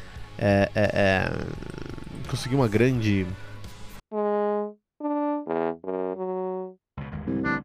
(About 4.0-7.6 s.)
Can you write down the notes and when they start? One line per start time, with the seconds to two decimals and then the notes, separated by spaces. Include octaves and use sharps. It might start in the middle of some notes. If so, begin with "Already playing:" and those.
4.13 G#3
5.01 D4
5.46 E2
5.84 F#2
6.16 F#3
6.97 C#2 B2
7.12 G1 D#2 G#3
7.27 C2 G#2 D3 E3
7.44 A1 D3 A3 D4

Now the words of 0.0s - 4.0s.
É, é, é, conseguir uma grande